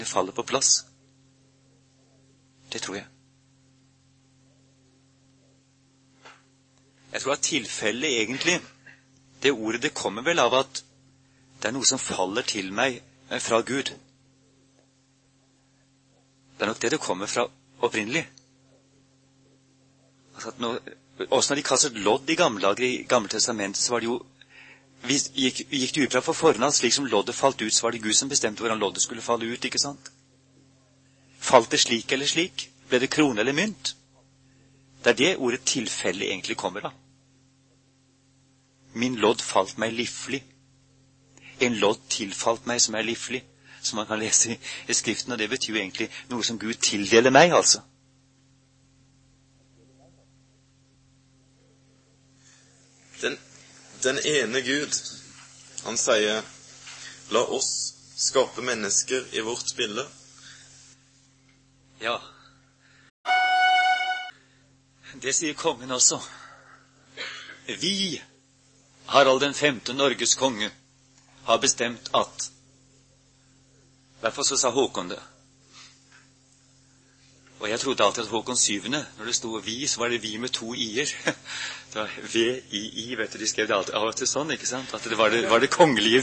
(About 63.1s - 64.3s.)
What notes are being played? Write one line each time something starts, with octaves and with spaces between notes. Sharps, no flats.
F#5